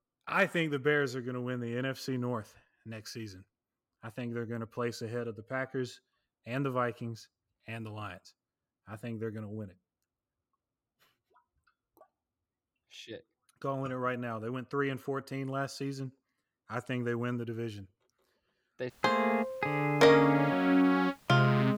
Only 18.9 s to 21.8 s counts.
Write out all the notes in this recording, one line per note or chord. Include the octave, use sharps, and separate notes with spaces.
A3 A#3 G#4 C5
D3 G#4
A#3 C#4 D#5
F#3
C3 G#3 F4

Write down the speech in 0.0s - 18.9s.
I think the Bears are going to win the NFC North next season. I think they're going to place ahead of the Packers and the Vikings and the Lions. I think they're going to win it. Shit. Calling it right now. They went three and fourteen last season. I think they win the division. They